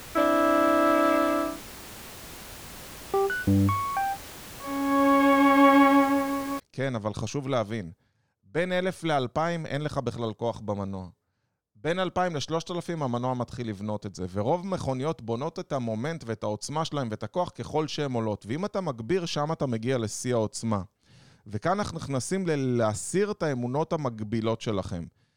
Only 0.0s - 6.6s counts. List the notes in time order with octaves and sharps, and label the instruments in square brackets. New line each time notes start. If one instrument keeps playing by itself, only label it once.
[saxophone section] C4 D4 E4
[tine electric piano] G4
F#6
G2
C#6
G5
[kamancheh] C#4 C#5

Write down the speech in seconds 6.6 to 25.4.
כן, אבל חשוב להבין, בין 1,000 ל-2,000 אין לך בכלל כוח במנוע. בין 2,000 ל-3,000 המנוע מתחיל לבנות את זה, ורוב מכוניות בונות את המומנט ואת העוצמה שלהם ואת הכוח ככל שהן עולות, ואם אתה מגביר, שם אתה מגיע לשיא העוצמה. וכאן אנחנו נכנסים להסיר את האמונות המגבילות שלכם.